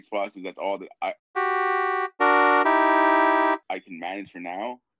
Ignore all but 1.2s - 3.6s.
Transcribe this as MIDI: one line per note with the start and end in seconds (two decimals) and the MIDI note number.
1.36 2.06 66
1.36 2.06 67
2.20 2.62 62
2.20 2.62 66
2.20 2.62 70
2.65 3.54 63
2.65 3.54 64
2.65 3.54 67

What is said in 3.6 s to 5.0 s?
I can manage for now.